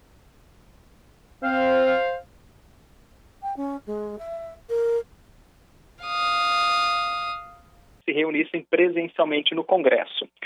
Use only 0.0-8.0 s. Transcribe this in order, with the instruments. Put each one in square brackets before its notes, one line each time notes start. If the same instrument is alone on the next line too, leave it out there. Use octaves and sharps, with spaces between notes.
[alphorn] C4 [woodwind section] C5 F5
[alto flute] G5
C#4
G#3
E5
A#4
[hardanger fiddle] F5 D#6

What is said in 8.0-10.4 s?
se reunissem presencialmente no Congresso.